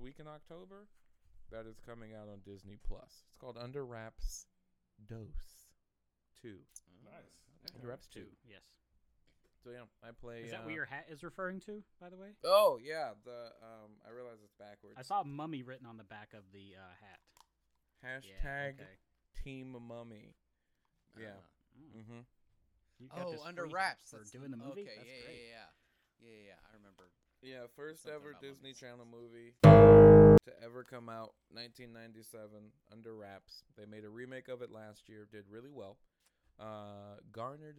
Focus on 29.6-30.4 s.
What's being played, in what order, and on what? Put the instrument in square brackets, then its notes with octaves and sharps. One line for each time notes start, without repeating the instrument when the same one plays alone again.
[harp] G#1